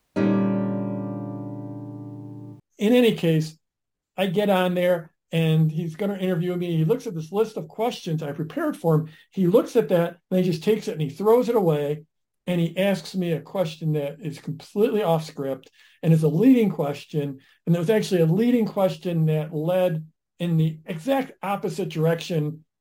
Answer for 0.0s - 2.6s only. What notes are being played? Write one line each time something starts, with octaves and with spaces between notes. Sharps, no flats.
A#2 D3 G3 C#4 D#4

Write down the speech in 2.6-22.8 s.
in any case, I get on there and he's going to interview me. He looks at this list of questions I prepared for him. He looks at that and he just takes it and he throws it away and he asks me a question that is completely off script and is a leading question. And it was actually a leading question that led in the exact opposite direction